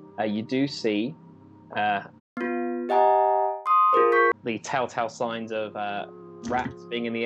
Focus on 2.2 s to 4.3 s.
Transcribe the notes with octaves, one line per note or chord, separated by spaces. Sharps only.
B3 F4
G4 D#5 F#5 G#5 A#5
C6 D#6
F4 G#4 A#4 C5
C#6 G6 B6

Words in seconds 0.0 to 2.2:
uh, you do see uh,